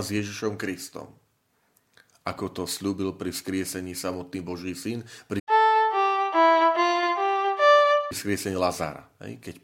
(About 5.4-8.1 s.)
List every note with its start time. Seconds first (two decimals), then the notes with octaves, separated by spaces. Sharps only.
5.50 A4
5.92 G4
6.34 E4
6.76 F4
7.17 G4
7.59 D5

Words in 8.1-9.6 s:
skriesení Lazara, keď